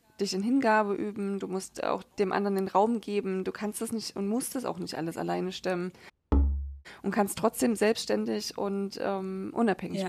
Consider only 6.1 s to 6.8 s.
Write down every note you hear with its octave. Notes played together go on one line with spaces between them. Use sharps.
C#2